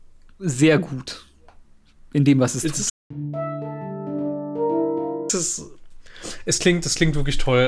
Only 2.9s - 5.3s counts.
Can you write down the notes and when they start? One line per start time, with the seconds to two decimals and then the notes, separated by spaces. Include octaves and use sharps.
3.10 D3
3.34 E5
3.62 A4
3.81 G3
4.07 D4
4.18 D4
4.55 A#4
4.70 E4
4.97 F4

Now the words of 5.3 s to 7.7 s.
ist, es, klingt, es klingt wirklich toll.